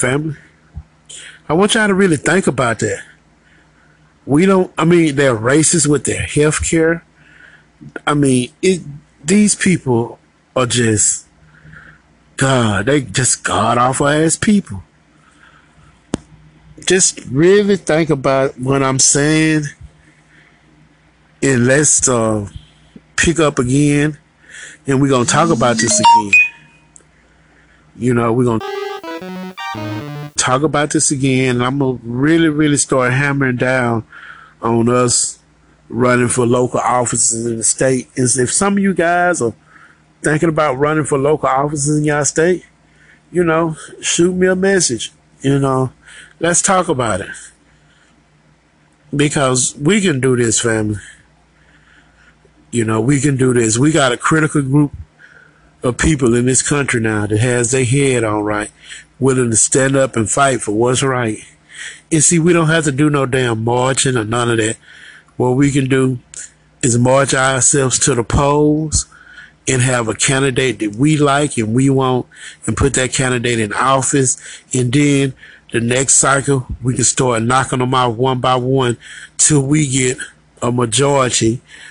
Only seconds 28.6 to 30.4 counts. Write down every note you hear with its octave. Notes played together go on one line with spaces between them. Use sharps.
G4 G#4
E4 B4
F#3
G5 A#5 D6
A2 D#4
D3